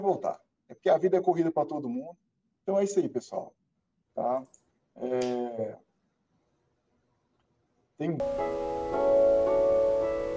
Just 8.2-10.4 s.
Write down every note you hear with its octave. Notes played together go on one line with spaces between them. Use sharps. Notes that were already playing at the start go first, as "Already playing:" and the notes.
Already playing: B3 C#4 D5
E4 G#4 B4 E5
F#3 A3 C#4
D4 F#4 C#5
E4 B4 E5